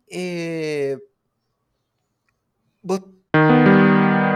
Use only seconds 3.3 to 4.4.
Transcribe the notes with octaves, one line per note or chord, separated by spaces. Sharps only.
D#3
B3
G3